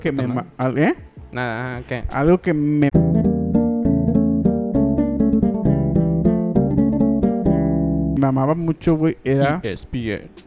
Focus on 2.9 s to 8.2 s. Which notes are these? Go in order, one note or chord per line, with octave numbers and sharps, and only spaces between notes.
E2 C#3 E3 G3
A3
G3 A#3
A#3 D4
E2 C#3 A3 C#4
A#3
A3 C#4
G3 A#3
C#2 C#3 A3 C#4
A#3 D4
A3 C#4
A3
G3 A#3
A3
C#2 C#3 E3 G3
E3 G3
F3 A3
C#2 C#3 G3 A#3
D4
A3 C#4
D4
A3 C#4
G3 A#3
C#2 C#3 E3 G3